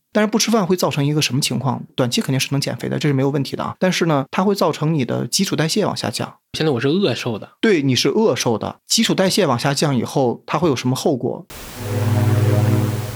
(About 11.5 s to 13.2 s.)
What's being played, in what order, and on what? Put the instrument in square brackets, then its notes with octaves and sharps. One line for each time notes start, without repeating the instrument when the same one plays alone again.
[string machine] G#2 B2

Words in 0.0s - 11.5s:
但是不吃饭会造成一个什么情况？短期肯定是能减肥的，这是没有问题的啊。但是呢，它会造成你的基础代谢往下降。现在我是饿瘦的，对，你是饿瘦的，基础代谢往下降以后，它会有什么后果？